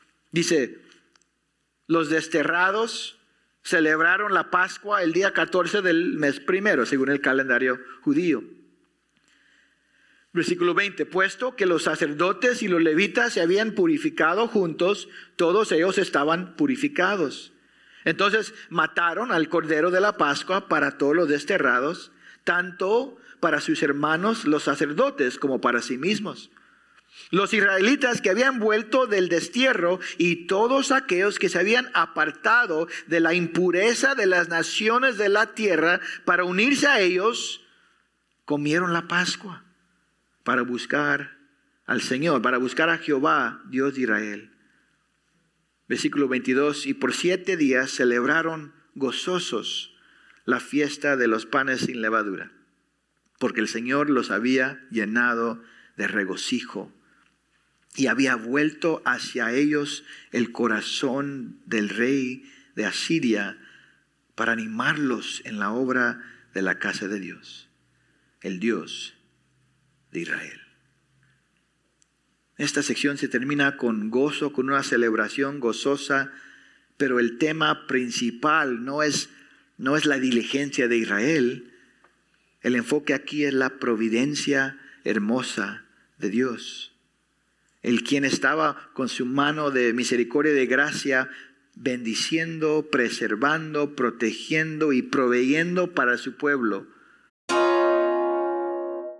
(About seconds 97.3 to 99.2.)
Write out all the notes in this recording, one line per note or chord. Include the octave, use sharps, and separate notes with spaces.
B3 C#4 D#4 F4